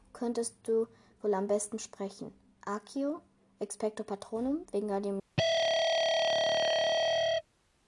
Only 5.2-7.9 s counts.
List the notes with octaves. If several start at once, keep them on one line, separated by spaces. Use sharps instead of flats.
D#5 E5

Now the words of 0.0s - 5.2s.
könntest du wohl am besten sprechen? Akio, Expecto Patronum, Wingardium